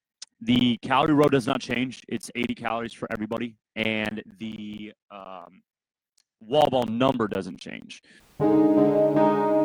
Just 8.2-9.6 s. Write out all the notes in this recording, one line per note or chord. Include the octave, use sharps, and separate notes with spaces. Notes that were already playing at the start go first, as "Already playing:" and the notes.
D3 G#3 D#4
D3 G#3 D#4
D3 G#3 D#4